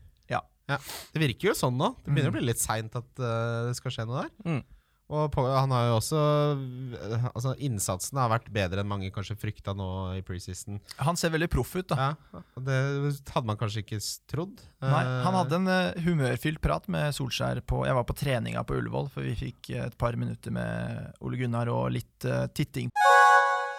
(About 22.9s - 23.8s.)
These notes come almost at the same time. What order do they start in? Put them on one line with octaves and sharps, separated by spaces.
G#5 F#5 C#5 B4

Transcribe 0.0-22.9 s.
Ja. Det virker jo sånn nå. Det begynner Mm. å bli litt seint at uh, det skal skje noe der. Mm. Og han har jo også Altså Innsatsen har vært bedre enn mange kanskje frykta nå i preseason. Han ser veldig proff ut, da. Ja, det hadde man kanskje ikke trodd. Nei, Eh, han hadde en eh, humørfylt prat med Solskjær på Jeg var på treninga på Ullevål, for vi fikk eh, et par minutter med Ole Gunnar og litt titting